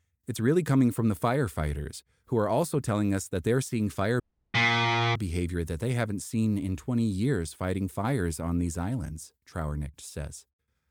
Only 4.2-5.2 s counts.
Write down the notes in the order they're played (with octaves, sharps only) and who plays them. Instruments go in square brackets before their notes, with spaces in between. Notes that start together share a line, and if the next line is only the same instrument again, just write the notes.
[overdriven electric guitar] A#2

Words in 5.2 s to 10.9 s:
behavior that they haven't seen in 20 years fighting fires on these islands, Trauernicht says.